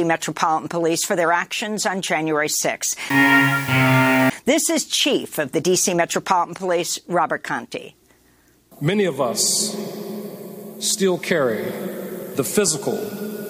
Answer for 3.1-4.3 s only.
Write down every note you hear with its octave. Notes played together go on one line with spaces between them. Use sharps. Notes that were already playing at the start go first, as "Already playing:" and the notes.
Already playing: C#3 C#4 F4 A#4
C3 A#3 D4 F4 A#4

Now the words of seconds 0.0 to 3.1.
Metropolitan Police for their actions on January 6.